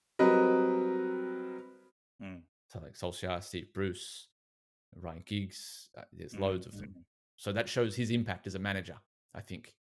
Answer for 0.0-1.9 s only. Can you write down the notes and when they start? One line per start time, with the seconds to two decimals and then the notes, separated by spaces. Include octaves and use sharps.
0.19 F#3 G3 C4 A#4 B4 D#5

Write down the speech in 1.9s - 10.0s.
うん。So like Solskjaer, Steve Bruce, Ryan Giggs. Uh, there's うん loads of うん them. So that shows his impact as a manager. I think